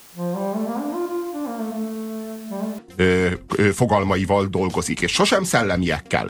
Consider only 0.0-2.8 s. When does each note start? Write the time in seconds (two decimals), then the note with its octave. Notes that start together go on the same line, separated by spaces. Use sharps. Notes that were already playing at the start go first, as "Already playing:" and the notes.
0.15 F3
0.35 G3
0.55 A3
0.67 A#3
0.80 D4
0.94 F4
1.07 F4
1.33 D4
1.47 A#3
1.59 A3
1.72 A3
2.51 G3
2.62 A3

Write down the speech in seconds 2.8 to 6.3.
ö, ö, fogalmaival dolgozik, és sosem szellemiekkel.